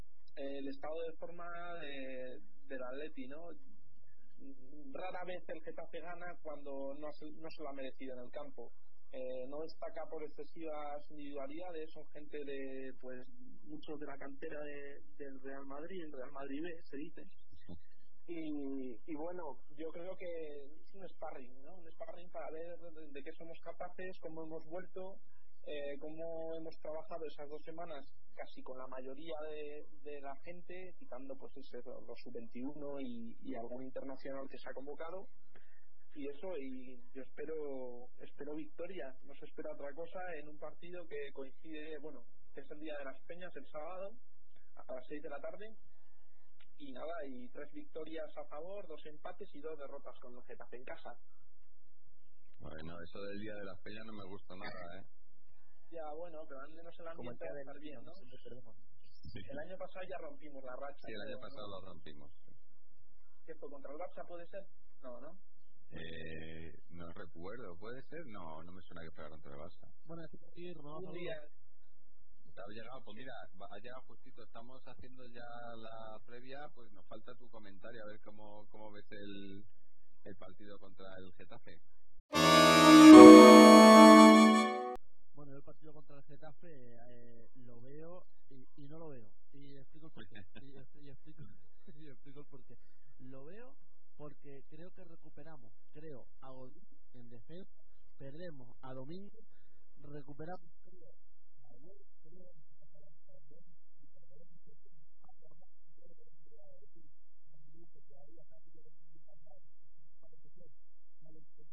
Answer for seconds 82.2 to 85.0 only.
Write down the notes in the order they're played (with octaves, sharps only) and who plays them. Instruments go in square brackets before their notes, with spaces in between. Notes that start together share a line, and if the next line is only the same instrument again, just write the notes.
[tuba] E2 [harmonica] D4 C#5 D6 [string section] D#4
[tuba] A3 [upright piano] B3 F#4 [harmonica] D5 C#6